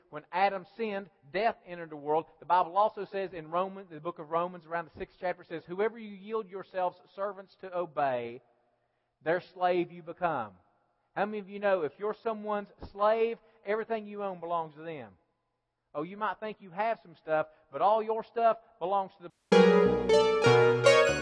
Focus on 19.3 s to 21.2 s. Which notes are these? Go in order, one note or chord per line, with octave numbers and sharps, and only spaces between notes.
F#3 G3 G#4 A#4 B4
B1
A4 D5
B2 A#4 G#5
A#4 C5 C#5 D#5
D2 F#6 D#7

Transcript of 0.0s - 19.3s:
When Adam sinned, death entered the world. The Bible also says in Romans, the book of Romans, around the sixth chapter, says, "Whoever you yield yourselves servants to obey, their slave you become." How many of you know if you're someone's slave, everything you own belongs to them? Oh, you might think you have some stuff, but all your stuff belongs to the